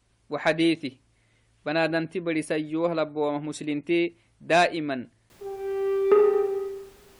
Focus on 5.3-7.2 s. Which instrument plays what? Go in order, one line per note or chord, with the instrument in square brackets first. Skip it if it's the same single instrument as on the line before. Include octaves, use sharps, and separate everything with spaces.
[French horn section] G4
[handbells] G#4